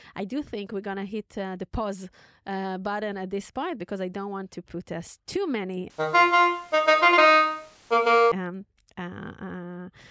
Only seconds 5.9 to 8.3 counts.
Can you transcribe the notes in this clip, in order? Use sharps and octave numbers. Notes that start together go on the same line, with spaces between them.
D#3
F4
F4
D#4
D#4
F4
F4
D#4
A#3
A#3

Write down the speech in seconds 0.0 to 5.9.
I do think we're gonna hit uh, the pause uh, button at this point because I don't want to put us too many.